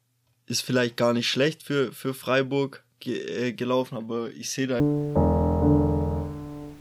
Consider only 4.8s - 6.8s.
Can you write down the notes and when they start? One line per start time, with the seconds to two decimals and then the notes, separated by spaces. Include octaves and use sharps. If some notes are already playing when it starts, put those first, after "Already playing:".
Already playing: D3
5.16 E1
5.62 D3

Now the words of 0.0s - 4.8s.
ist vielleicht gar nicht schlecht für für Freiburg ge äh, gelaufen, aber ich sehe da